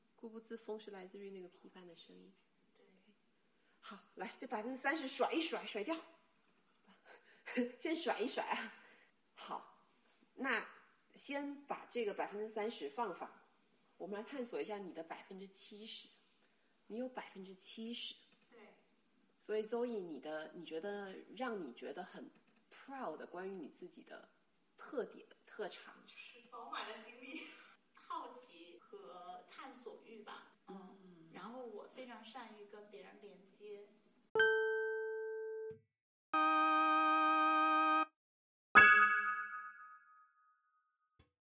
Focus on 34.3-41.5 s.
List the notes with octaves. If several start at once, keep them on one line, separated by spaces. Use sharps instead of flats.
A4 G6
D#4 G5 D#6
D#6 F6 F#6 G#6 C#7 E7